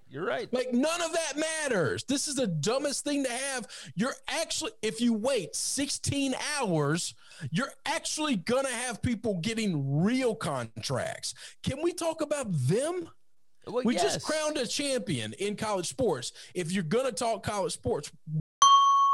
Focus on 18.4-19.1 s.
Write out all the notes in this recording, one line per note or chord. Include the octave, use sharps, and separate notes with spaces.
C#6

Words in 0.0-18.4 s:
You're right. Like none of that matters. This is the dumbest thing to have. You're actually, if you wait 16 hours, you're actually gonna have people getting real contracts. Can we talk about them? Well, We yes. just crowned a champion in college sports. If you're going to talk college sports,